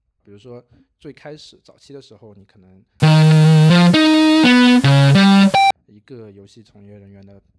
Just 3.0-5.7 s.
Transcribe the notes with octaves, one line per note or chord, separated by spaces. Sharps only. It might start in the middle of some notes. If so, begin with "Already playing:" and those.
D#3
F3
D#4
B3
C#3
G3
G5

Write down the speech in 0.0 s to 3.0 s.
比如说最开始早期的时候，你可能